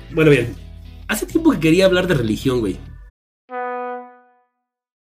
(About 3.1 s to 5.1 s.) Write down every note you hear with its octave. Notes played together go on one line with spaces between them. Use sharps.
B3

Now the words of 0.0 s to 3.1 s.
Bueno, bien. Hace tiempo que quería hablar de religión, güey.